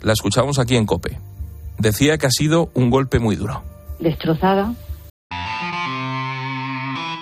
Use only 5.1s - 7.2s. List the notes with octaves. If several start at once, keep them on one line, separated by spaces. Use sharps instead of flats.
F2
A2
F3
F3
C3
E3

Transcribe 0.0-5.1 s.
la escuchamos aquí en Cope. Decía que ha sido un golpe muy duro. destrozada,